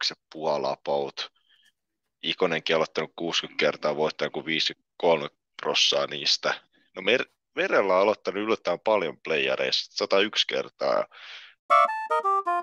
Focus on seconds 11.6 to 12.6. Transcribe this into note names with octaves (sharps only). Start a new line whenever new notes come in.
D5 E5 F5 C#6
A5
A#4 D#5
G4
F4